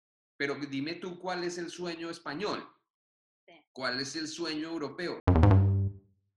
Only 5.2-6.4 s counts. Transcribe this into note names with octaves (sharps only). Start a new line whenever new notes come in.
F#2
E2
G#2
G2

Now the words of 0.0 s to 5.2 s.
Pero dime tú cuál es el sueño español, cuál es el sueño europeo.